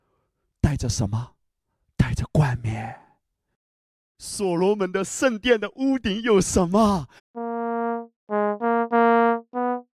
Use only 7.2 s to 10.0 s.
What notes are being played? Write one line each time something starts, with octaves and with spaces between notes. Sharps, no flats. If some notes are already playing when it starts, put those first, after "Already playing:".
A#3
G#3
A#3
A#3
B3